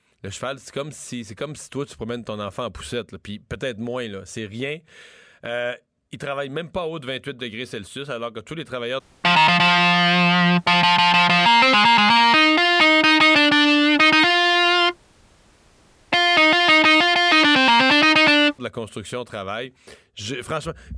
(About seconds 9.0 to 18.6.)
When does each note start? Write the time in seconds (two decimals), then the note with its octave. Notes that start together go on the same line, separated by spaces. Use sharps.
9.25 F3
9.36 D#3
9.48 F3
9.60 F3
10.67 F3
10.83 F3
10.98 F3
11.14 F3
11.30 F3
11.46 A#3
11.62 C4
11.73 G#3
11.85 A#3
11.98 G#3
12.10 A#3
12.34 D#4
12.57 F4
12.81 D#4
13.04 D#4
13.21 D#4
13.36 D4
13.52 D4
14.00 D#4
14.13 D#4
14.23 F4
16.13 F4
16.37 D#4
16.53 F4
16.68 D#4
16.85 D#4
17.00 F4
17.16 F4
17.32 D#4
17.44 D4
17.56 C4
17.68 A#3
17.79 C4
17.91 D4
18.03 D#4
18.16 D#4
18.28 D4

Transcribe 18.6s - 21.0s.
de la construction travaillent. Je- franchement,